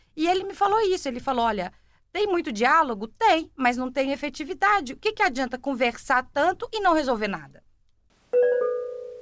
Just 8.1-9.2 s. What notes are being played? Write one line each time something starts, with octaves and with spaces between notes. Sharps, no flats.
B4
D5
C5
A4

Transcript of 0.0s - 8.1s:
e ele me falou isso. Ele falou: olha, tem muito diálogo? Tem, mas não tem efetividade. O que, que adianta conversar tanto e não resolver nada?